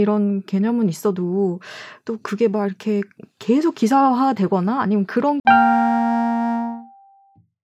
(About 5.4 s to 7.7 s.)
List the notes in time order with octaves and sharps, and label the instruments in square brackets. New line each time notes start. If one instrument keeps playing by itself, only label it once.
[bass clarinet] A#3 [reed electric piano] G5 F6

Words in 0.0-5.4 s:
이런 개념은 있어도 또 그게 막 이렇게 계속 기사화 되거나 아니면 그런